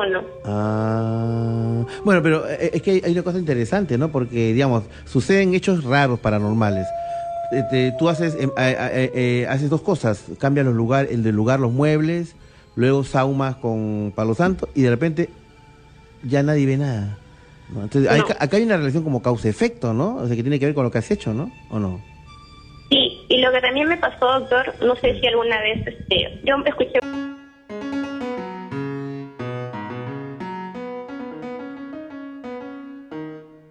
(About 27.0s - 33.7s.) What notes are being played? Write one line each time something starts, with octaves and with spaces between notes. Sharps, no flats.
C#4
C#4
G#3
C#4
C#4
C#4
B3
F#3
C#3
B2
G#2
B2
C#3
F#3
B3
C#4
B3
D#3
B3
C#4
C#4
D#4
C#4
B3
C#4
D#3